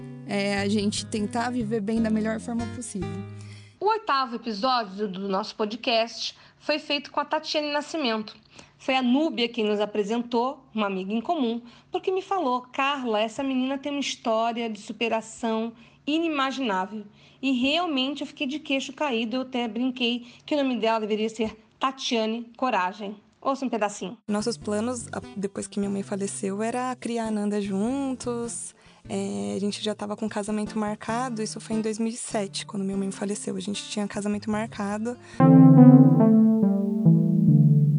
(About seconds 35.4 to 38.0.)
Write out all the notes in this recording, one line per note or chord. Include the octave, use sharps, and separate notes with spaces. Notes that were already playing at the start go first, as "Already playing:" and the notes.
Already playing: D3 E3 C4
B3
A3
G3
E3
D3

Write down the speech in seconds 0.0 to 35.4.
é a gente tentar viver bem da melhor forma possível. O oitavo episódio do nosso podcast foi feito com a Tatiane Nascimento. Foi a Núbia quem nos apresentou, uma amiga em comum, porque me falou: Carla, essa menina tem uma história de superação inimaginável. E realmente eu fiquei de queixo caído. Eu até brinquei que o nome dela deveria ser Tatiane Coragem. Ouça um pedacinho. Nossos planos, depois que minha mãe faleceu, era criar a Nanda juntos. É, a gente já estava com casamento marcado, isso foi em 2007, quando minha mãe faleceu. A gente tinha casamento marcado